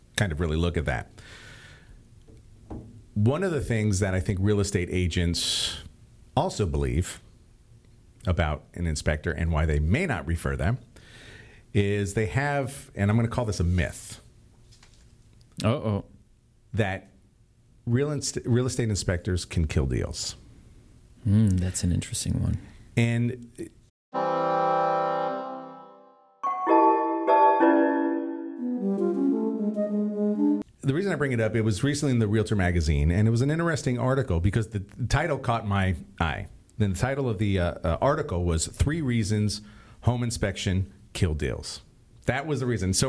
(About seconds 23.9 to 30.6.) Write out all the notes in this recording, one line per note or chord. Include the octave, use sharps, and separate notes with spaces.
E3 G3 C4
F#5 C#6
E4 F4 G4 A#4 D#5 A5
G4 B4 D5 E5 A5 E6
C#4 E4 F4 B4 D5
B3
G3
F4
C#4
A3
G#3
D#5
G#3
G#3
D4